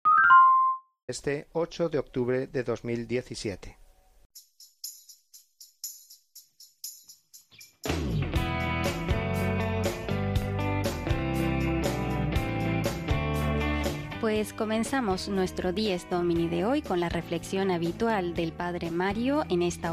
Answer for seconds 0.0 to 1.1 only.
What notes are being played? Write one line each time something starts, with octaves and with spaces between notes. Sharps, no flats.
D#6
E6
G6
F6
C6